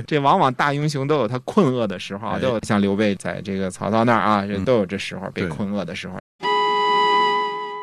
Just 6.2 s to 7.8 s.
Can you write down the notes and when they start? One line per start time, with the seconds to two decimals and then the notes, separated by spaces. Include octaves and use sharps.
6.42 G#4 B5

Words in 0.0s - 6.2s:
这往往大英雄都有他困厄的时候都有像刘备在这个曹操那儿啊，都有这时候被困厄的时候。